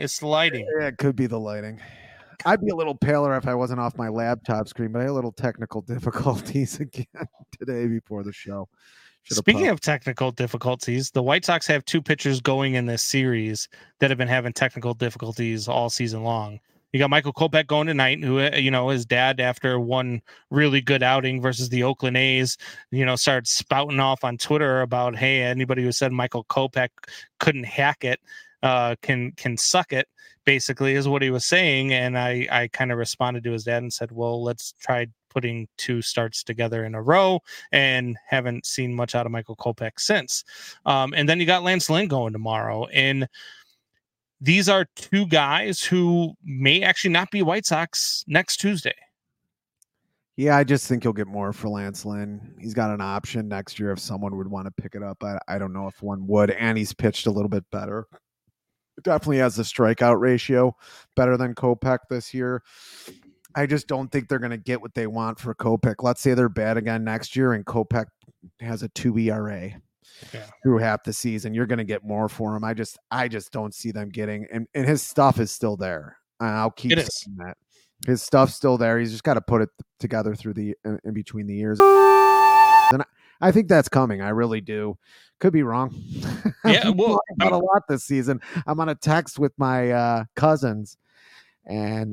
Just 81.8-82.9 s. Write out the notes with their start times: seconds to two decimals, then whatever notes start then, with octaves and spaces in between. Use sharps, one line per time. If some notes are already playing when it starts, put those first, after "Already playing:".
Already playing: G4
81.97 A5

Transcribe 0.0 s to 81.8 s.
It's the lighting. Yeah, it could be the lighting. I'd be a little paler if I wasn't off my laptop screen, but I had a little technical difficulties again today before the show. Should've Speaking popped- of technical difficulties, the White Sox have two pitchers going in this series that have been having technical difficulties all season long. You got Michael Kopech going tonight, who uh, you know his dad after one really good outing versus the Oakland A's, you know, started spouting off on Twitter about hey, anybody who said Michael Kopech couldn't hack it, uh, can can suck it. Basically, is what he was saying, and I I kind of responded to his dad and said, well, let's try putting two starts together in a row and haven't seen much out of Michael Kopech since. Um, and then you got Lance Lynn going tomorrow. And these are two guys who may actually not be White Sox next Tuesday. Yeah, I just think he'll get more for Lance Lynn. He's got an option next year if someone would want to pick it up. I, I don't know if one would, and he's pitched a little bit better. Definitely has the strikeout ratio better than Kopech this year. I just don't think they're going to get what they want for Kopech. Let's say they're bad again next year, and Kopech has a two ERA Yeah. through half the season. You're going to get more for him. I just, I just don't see them getting. And and his stuff is still there. I'll keep It is. saying that his stuff's still there. He's just got to put it together through the in, in between the years,